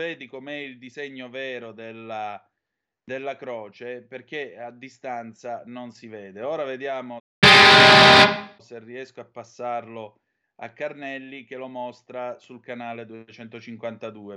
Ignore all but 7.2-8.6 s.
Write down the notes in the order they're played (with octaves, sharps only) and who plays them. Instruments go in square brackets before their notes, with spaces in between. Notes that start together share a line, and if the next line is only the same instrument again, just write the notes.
[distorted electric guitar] G3 G#3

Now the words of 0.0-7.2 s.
vedi com'è il disegno vero della, della croce perché a distanza non si vede. Ora vediamo